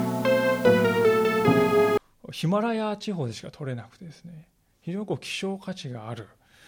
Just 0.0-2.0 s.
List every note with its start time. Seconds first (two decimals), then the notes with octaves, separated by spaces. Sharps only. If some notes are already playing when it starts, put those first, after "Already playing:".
Already playing: B2 F#3 A3 C4
0.25 C5
0.65 A2 F#3 A#3 B4
0.84 A#4
1.05 A4
1.25 A4
1.45 C2 C3 F3 A#3 C#4 G#4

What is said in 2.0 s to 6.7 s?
ヒマラヤ地方でしか取れなくてですね、非常にこう希少価値がある